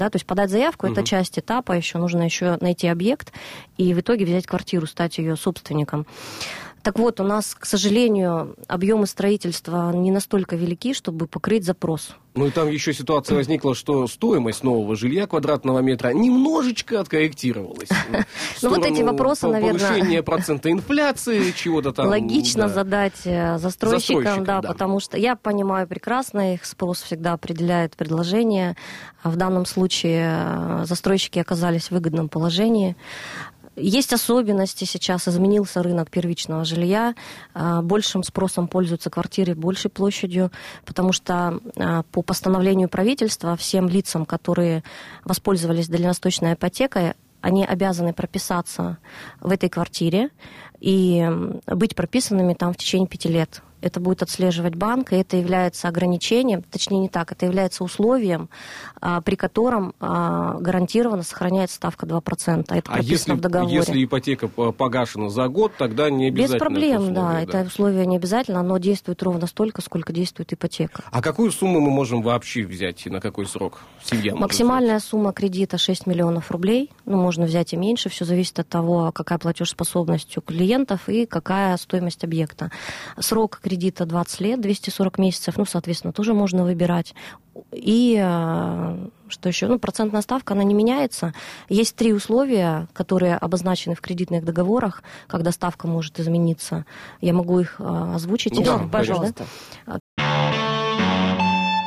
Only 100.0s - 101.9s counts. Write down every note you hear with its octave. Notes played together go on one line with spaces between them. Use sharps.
D2
A3
F#2
A5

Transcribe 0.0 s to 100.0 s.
Да? То есть подать заявку это Мгм. часть этапа, еще нужно еще найти объект и в итоге взять квартиру, стать ее собственником. Так вот, у нас, к сожалению, объемы строительства не настолько велики, чтобы покрыть запрос. Ну и там еще ситуация возникла, что стоимость нового жилья квадратного метра немножечко откорректировалась. В Ну, вот эти вопросы, наверное, Повышения процента инфляции, чего-то там. Логично да. задать э, застройщикам, да. потому что я понимаю прекрасно, их спрос всегда определяет предложение. А в данном случае э, застройщики оказались в выгодном положении. Есть особенности сейчас, изменился рынок первичного жилья, а, большим спросом пользуются квартиры большей площадью, потому что а, по постановлению правительства всем лицам, которые воспользовались дальневосточной ипотекой, они обязаны прописаться в этой квартире и быть прописанными там в течение пяти лет. Это будет отслеживать банк, и это является ограничением, точнее не так, это является условием, а, при котором а, гарантированно сохраняется ставка 2%. Это А прописано если, в договоре. если ипотека по- погашена за год, тогда не Без обязательно проблем, это да, условие, это условие не обязательно, оно действует ровно столько, сколько действует ипотека. А какую сумму мы можем вообще взять и на какой срок семья Максимальная сумма кредита 6 миллионов рублей. Ну, можно взять и меньше. Все зависит от того, какая платежеспособность у клиентов и какая стоимость объекта. Срок кредита 20 лет, 240 месяцев. Ну, соответственно, тоже можно выбирать. И э, что еще? Ну, процентная ставка, она не меняется. Есть три условия, которые обозначены в кредитных договорах, когда ставка может измениться. Я могу их э, озвучить. Ну да, можно, пожалуйста. да?